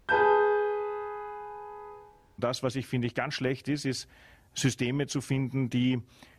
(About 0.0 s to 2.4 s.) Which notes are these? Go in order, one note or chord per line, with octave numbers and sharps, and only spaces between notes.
G#4 B4 A5 G6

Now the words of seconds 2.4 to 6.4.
Das, was ich finde ich ganz schlecht ist, ist Systeme zu finden, die